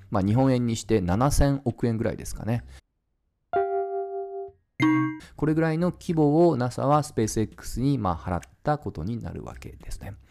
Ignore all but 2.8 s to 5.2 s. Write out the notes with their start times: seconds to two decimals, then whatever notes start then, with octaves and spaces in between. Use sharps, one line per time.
3.53 G4 F5
4.80 C3 D#4 C#6 C7